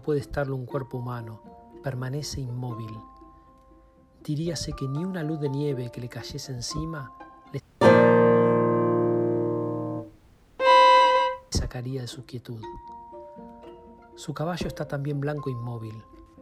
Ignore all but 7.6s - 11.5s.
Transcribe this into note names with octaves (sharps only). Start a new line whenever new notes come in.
A#2 D#3 F3 F#3 A#4 D5
C5 B5